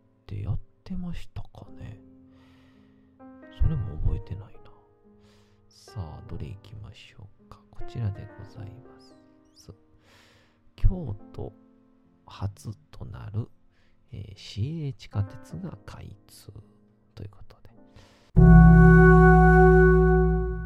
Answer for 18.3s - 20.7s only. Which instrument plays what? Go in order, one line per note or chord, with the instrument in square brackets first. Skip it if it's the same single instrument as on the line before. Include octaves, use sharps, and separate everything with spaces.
[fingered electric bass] A#1 C3 E3 [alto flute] F#4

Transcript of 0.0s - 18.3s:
てやってましたかねそれも覚えてないな。さあ、どれ行きましょうか。こちらでございます。京都初となる、えー、市営地下鉄が開通ということで、